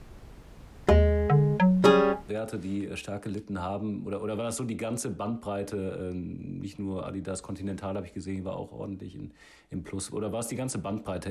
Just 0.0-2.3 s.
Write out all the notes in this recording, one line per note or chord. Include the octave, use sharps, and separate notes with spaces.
D#2 G#3
D3
F#3
G3 C#4 G#4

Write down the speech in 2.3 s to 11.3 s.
Werte, die äh, stark gelitten haben? Oder, oder war das so die ganze Bandbreite? Äh, nicht nur Adidas Continental habe ich gesehen, war auch ordentlich in, im Plus. Oder war es die ganze Bandbreite